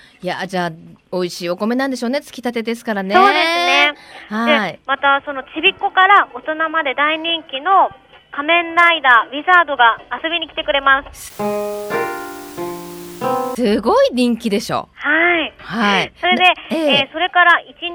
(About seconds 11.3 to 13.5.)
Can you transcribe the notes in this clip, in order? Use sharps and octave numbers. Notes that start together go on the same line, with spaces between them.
G#3
D4 F4 G4 A#4
F3
B3 C4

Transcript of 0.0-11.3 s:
いや、じゃあ、美味しいお米なんでしょうね。つきたてですからね。そうですね。はいで、。また、そのちびっこから大人まで大人気の仮面ライダー、ウィザードが遊びに来てくれます。